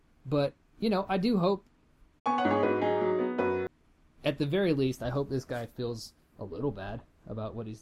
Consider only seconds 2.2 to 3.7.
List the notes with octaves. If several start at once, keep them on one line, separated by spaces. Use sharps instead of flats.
B3 G#5 C#6
C#5 F#5
G#2
G#4 C#5
G#2 F#4 B4
F#3 D#4 G#4
F#3
B3
F#2 F#4 B4